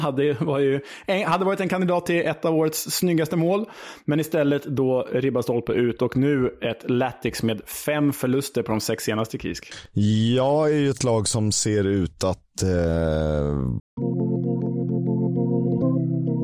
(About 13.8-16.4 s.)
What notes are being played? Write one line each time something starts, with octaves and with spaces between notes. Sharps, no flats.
C3 F3 A#3
A3
A#3
A3
A#3
A3
A3
A#3
A#3
C3 E3 C4
A#3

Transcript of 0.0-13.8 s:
Hade, var ju, hade varit en kandidat till ett av årets snyggaste mål. Men istället då ribba stolpe ut och nu ett Latix med fem förluster på de sex senaste Kisk. Jag är ju ett lag som ser ut att eh,